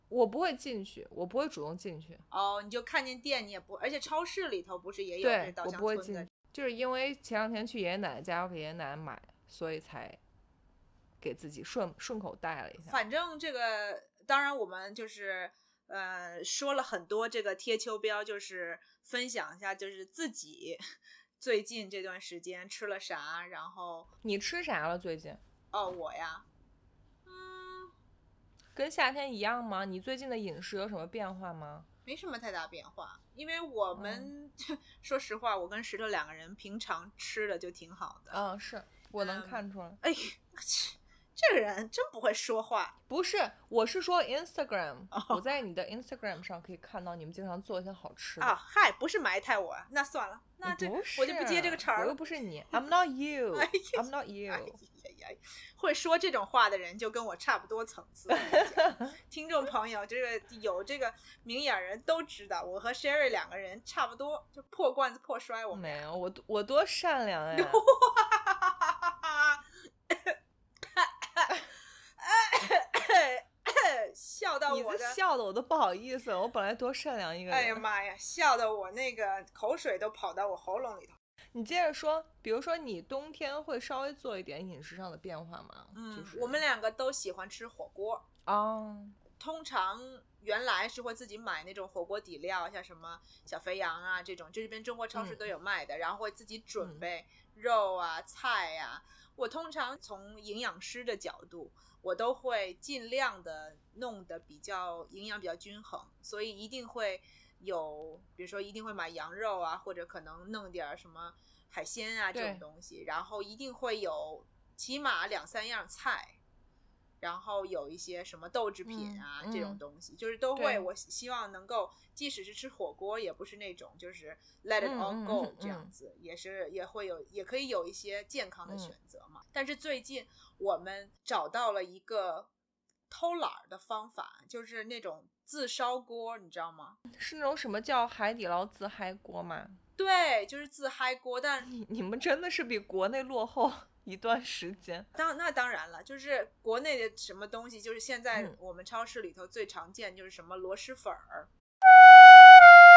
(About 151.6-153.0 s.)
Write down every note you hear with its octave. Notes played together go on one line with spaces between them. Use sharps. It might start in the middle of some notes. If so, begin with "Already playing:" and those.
F#5
F5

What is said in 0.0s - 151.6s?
我不会进去，我不会主动进去，哦，你就看见店，你也不，而且超市里头不是也有这对稻我不会进香村的？，就是因为前两天去爷爷奶奶家，我给爷爷奶奶买，所以才给自己顺顺口带了一下。反正这个，当然我们就是呃说了很多这个贴秋膘，就是分享一下，就是自己最近这段时间吃了啥，然后你吃啥了最近？哦我呀，嗯，跟夏天一样吗？你最近的饮食有什么变化吗？没什么太大变化，因为我们、说实话，我跟石头两个人平常吃的就挺好的。嗯，是我能嗯看出来。哎，切这个人真不会说话。不是，我是说 Instagram，、哦我在你的 Instagram 上可以看到你们经常做一些好吃的。啊，嗨，不是埋汰我，那算了，那这，我就不接这个茬儿我又。不是你，I'm not you，I'm、 哎呀 not you。哎呀呀，会说这种话的人就跟我差不多层次。听众朋友，这个有这个 明眼人都知道，我和 Sherry 两个人差不多，就破罐子破摔。我没有，我我多善良呀！笑到我的，笑的我都不好意思了。我本来多善良一个人。哎呀妈呀，笑的我那个口水都跑到我喉咙里头。你接着说，比如说你冬天会稍微做一点饮食上的变化吗？就是我们两个都喜欢吃火锅，啊，通常原来是会自己买那种火锅底料，像什么小肥羊啊这种，这边中国超市嗯都有卖的，然后会自己准备肉啊、菜啊。我通常从营养师的角度，我都会尽量的弄得比较营养比较均衡，所以一定会有，比如说一定会买羊肉啊，或者可能弄点儿什么海鲜啊这种东西，然后一定会有起码两三样菜。然后有一些什么豆制品啊、嗯这种嗯东西，就是都会。我希希望能够，即使是吃火锅，也不是那种就是 let it 嗯 all 嗯 go 嗯这样子，也是也会有，也可以有一些健康的嗯选择嘛。但是最近我们找到了一个偷懒儿的方法，就是那种自烧锅，你知道吗？是那种什么叫海底捞自嗨锅吗？对，就是自嗨锅，但你你们真的是比国内落后一段时间。当那当然了，就是国内的什么东西，就是现在嗯我们超市里头最常见就是什么螺蛳粉儿，